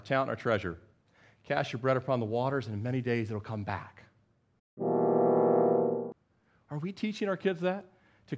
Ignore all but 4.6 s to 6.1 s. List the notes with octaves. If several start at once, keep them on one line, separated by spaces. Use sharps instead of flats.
B2 E3 F3 G3 A#3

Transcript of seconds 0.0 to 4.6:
talent, our treasure. Cast your bread upon the waters, and in many days it'll come back.